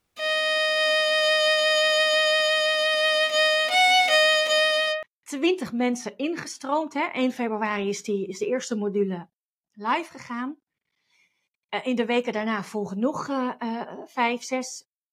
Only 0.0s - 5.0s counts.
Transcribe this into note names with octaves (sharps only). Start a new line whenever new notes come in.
D#5
D#5
F#5
D#5
D#5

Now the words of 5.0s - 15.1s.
20 mensen ingestroomd. Hè? 1 februari is, die, is de eerste module live gegaan. Eh, in de weken daarna volgen nog uh, vijf, zes